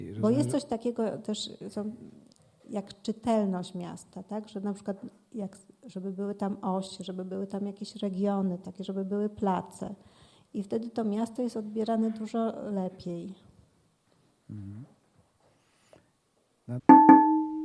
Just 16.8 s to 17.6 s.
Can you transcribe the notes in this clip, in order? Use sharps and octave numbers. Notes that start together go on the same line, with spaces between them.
D#4
D#4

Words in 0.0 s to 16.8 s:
Bo rozumiem, jest coś takiego też są, jak czytelność miasta, tak? Że na przykład jak, żeby były tam osie, żeby były tam jakieś regiony, takie, żeby były place. I wtedy to miasto jest odbierane dużo lepiej. No